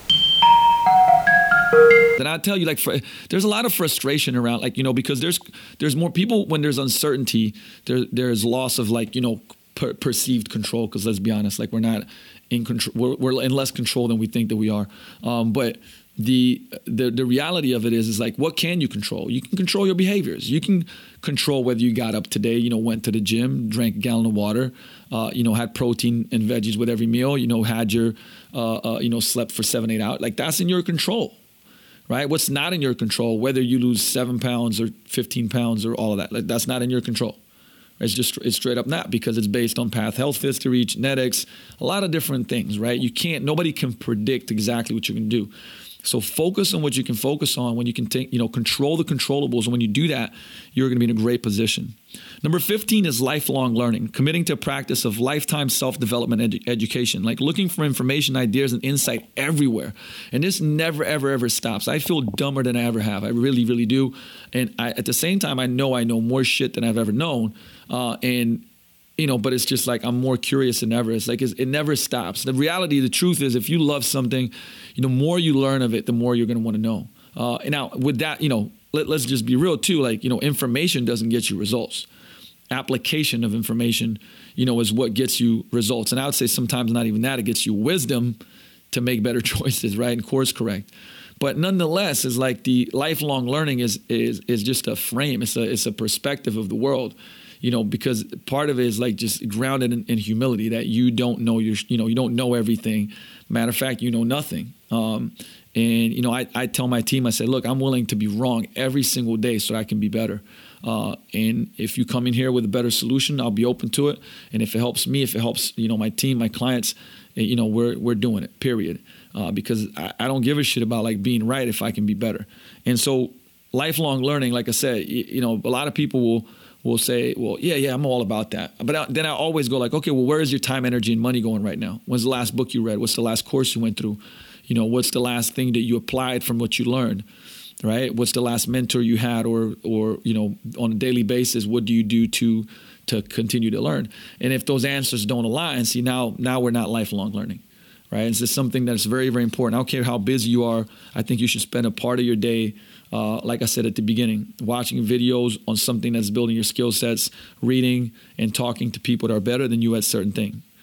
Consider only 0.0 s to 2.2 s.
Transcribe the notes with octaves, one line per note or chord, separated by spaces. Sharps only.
G7
A#5
F#5
F5
G#6
F6
A#4
C7